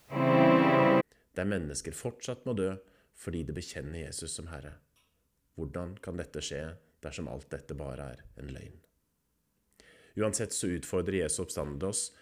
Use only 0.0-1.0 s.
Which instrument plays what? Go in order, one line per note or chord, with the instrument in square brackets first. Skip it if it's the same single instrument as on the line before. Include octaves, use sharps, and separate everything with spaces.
[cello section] C#3 E3 G3 C4 E4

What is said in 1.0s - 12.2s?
der mennesker fortsatt må dø fordi de bekjenner Jesus som Herre? Hvordan kan dette skje dersom alt dette bare er en løgn? Uansett så utfordrer Jesu oppstandelse oss